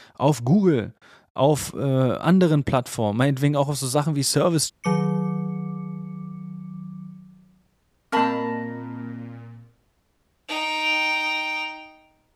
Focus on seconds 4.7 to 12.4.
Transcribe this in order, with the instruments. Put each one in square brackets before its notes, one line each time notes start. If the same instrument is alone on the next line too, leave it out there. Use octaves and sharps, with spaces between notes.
[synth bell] D#3 F#3 D6 C#7
[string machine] A#2 [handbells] A#3 C4 [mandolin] A#4 A5 B5
[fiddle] D#4 G5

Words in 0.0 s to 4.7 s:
auf Google, auf äh, anderen Plattformen, meinetwegen auch auf so Sachen wie Service